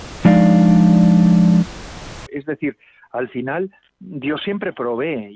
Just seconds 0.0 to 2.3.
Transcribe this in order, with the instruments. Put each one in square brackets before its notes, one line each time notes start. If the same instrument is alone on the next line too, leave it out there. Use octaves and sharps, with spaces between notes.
[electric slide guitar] F3 G#3 D4 D#4 D5 F5